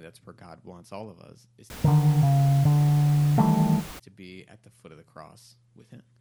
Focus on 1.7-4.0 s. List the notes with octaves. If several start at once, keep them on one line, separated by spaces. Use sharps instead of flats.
D3 D#3
C#3
D3
D#3 E3 G3 A3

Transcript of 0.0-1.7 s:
that's where God wants all of us is